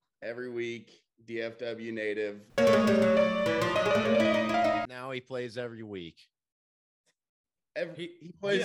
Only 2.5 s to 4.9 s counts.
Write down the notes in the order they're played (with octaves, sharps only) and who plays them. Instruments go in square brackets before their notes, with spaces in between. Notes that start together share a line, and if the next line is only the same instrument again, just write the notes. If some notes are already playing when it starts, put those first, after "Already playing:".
[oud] A#3 [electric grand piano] C#5
[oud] A3
G#3
G3
F#3
[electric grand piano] D5
[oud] E3
F3
[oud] F#3 [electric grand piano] D#5
[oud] G#3
[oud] A3 [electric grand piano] D5
[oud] A#3 [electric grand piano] C#5
[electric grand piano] D5
[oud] E4
[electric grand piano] D#5
[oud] D#4
[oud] E4 [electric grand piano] F5
[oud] D#4 [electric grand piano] E5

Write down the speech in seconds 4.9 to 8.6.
Now he plays every week. Every, He, he he plays.